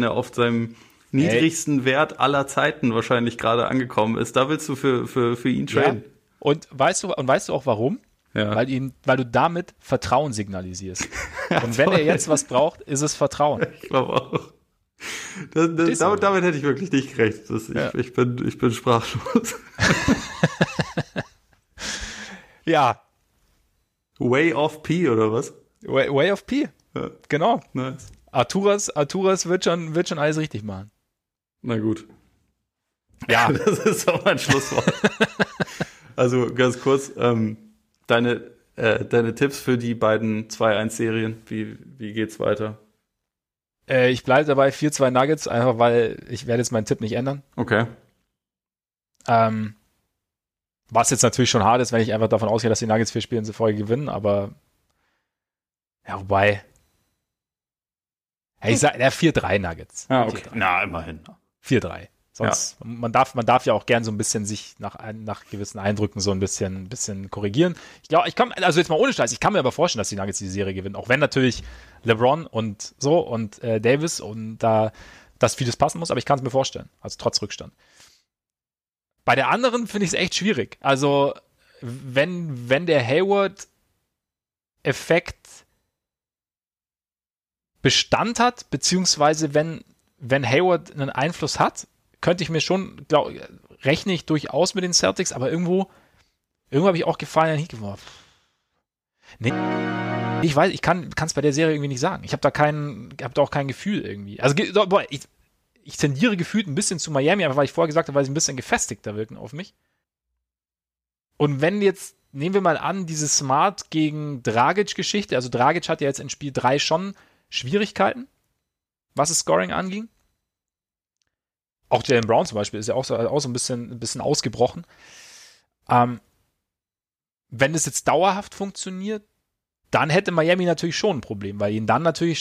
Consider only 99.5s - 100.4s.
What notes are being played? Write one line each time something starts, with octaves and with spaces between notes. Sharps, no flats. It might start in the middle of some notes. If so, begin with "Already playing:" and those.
Already playing: A#2 F#3 A#3 D#4 F#5
F#5